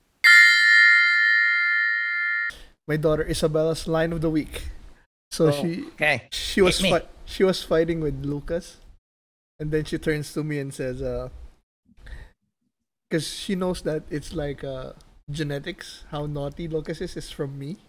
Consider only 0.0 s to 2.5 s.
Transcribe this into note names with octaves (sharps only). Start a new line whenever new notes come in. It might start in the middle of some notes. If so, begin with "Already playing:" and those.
F6 A6 A#6 C7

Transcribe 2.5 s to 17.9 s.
my daughter Isabella's line of the week. Oh, So she okay she was Hit me. fi- she was fighting with Lucas, and then she turns to me and says, "Uh, because she knows that it's like uh genetics. How naughty Lucas is is from me.